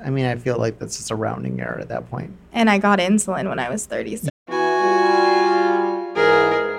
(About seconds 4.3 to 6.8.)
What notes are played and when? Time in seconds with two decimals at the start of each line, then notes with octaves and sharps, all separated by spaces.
4.48 E3 B3 F#4 G#5
4.80 G3 F4
6.16 G#2 E3 G#4 A#4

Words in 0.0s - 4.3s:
I mean, I feel like that's just a rounding error at that point. And I got insulin when I was 36.